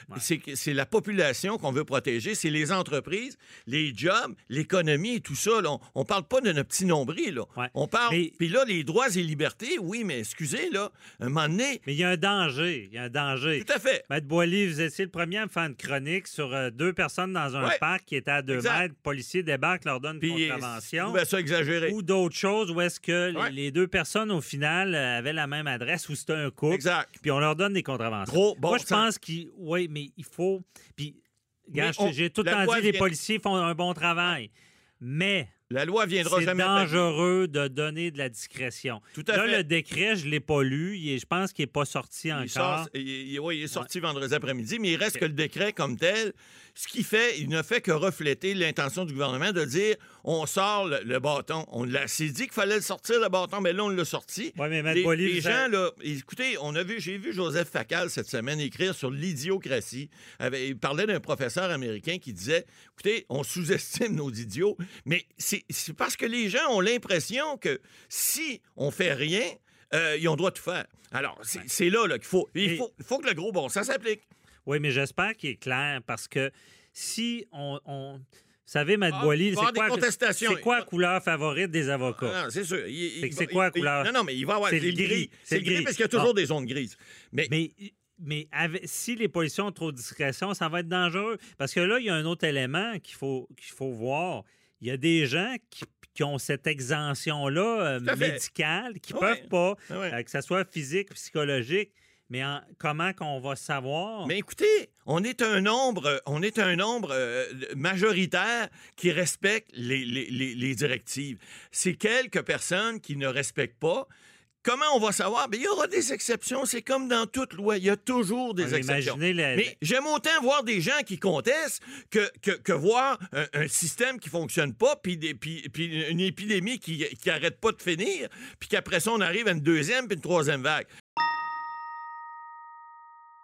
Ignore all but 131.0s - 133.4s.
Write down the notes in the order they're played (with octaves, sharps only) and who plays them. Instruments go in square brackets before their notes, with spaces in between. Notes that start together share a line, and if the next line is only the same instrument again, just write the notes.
[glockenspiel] A#5 D#6 A#6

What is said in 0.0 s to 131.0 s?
C'est que- C'est la population qu'on veut protéger, c'est les entreprises, les jobs, l'économie et tout ça. là. On, on parle pas de notre petit nombril. Là. Ouais. On parle. Mais- Puis là, les droits et libertés, oui, mais excusez là, un moment donné. Mais il y a un danger. Il y a un danger. Tout à fait. Maître Boily, vous étiez le premier à me faire une chronique sur euh, deux deux personnes dans un Ouais. parc qui étaient à deux Exact. mètres, policier débarque, leur donne une contravention. trouvait ça exagéré. Ou d'autres choses où est-ce que les- Ouais. les deux personnes, au final, euh, avaient la même adresse ou c'était un couple. Exact. Puis on leur donne des contraventions. Gros bon Moi, je pense qu'il. Oui, mais il faut. Puis, j'ai tout le temps dit les policiers font un bon travail. Mais. La loi viendra C'est jamais. dangereux de donner de la discrétion. Tout à Là, fait. le décret, je ne l'ai pas lu. Il est- je pense qu'il n'est pas sorti Il, encore. sort- il- il- ouais, il est sorti vendredi après-midi, mais il reste que le décret comme tel, ce qui fait, il ne fait que refléter l'intention du gouvernement de dire on sort le, le bâton. On l'a c'est dit qu'il fallait le sortir le bâton, mais là on l'a sorti. Ouais, mais les, Boily, les gens là, écoutez, on a vu, j'ai vu Joseph Facal cette semaine écrire sur l'idiocratie. Il parlait d'un professeur américain qui disait écoutez, on sous-estime nos idiots, mais c'est c'est parce que les gens ont l'impression que si on fait rien, euh, ils ont le droit de tout faire. Alors, c'est là, là qu'il faut, il faut, que le gros bon sens s'applique. Oui, mais j'espère qu'il est clair parce que si on. on- Vous savez, Maître Ah, Boily, c'est quoi, c'est quoi la couleur favorite des avocats? Ah, c'est sûr. C'est quoi la il- couleur? Non, non, mais il va avoir. C'est le gris. C'est le gris gris. parce qu'il y a toujours Ah. des zones grises. Mais, Mais, mais avec- si les policiers ont trop de discrétion, ça va être dangereux. Parce que là, il y a un autre élément qu'il faut, qu'il faut voir. Il y a des gens qui, qui ont cette exemption-là euh, médicale, qui Ouais. peuvent pas, Ouais. euh, que ce soit physique, psychologique. Mais en- comment qu'on va savoir? mais écoutez, on est un nombre, on est un nombre euh, majoritaire qui respecte les, les- les- les directives. C'est quelques personnes qui ne respectent pas. Comment on va savoir? Ben, il y aura des exceptions. C'est comme dans toute loi. Il y a toujours des exceptions. Mais j'aime autant voir des gens qui contestent que, que, que voir un, un système qui fonctionne pas, puis, des, puis, puis une épidémie qui, qui arrête pas de finir, puis qu'après ça, on arrive à une deuxième puis une troisième vague.